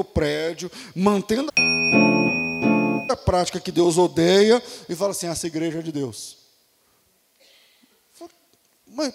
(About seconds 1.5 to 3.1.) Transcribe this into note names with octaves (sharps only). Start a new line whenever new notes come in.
E2 D#7
C#3 F3 A3 D4
E2
C#3 F3 A3 D4